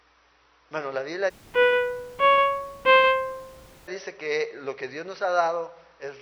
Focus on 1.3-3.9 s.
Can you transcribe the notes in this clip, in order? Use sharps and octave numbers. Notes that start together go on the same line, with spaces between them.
B4
C#5
C5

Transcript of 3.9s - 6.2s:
dice que lo que Dios nos ha dado es